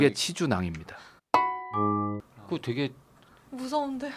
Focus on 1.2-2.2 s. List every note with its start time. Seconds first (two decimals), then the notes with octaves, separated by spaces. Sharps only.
1.34 F#4 B5
1.73 G#2 G#5 D6